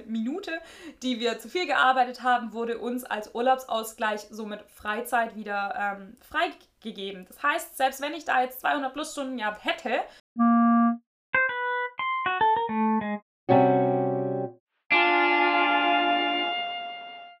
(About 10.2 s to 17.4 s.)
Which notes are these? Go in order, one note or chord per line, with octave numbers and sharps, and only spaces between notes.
A#3
C5
B4
C6
F#4
A4
A#4
A3
G#3
C3 G3 C#4 F#4
D4 F4 F5 G#5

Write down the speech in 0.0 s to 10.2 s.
Minute, die wir zu viel gearbeitet haben, wurde uns als Urlaubsausgleich somit Freizeit wieder ähm, freigegeben. Das heißt, selbst wenn ich da jetzt 200 plus Stunden gehabt hätte,